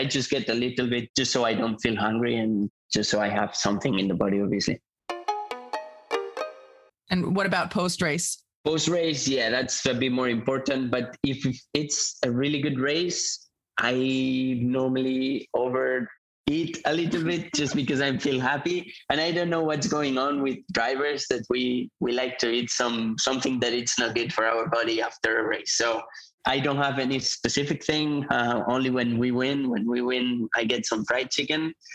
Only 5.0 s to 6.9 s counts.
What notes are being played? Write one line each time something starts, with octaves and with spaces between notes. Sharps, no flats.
F4 D5
G#4 F#5 G#5
B3
D#5 A5
G4 A#4 D5
C5 C#5 D#5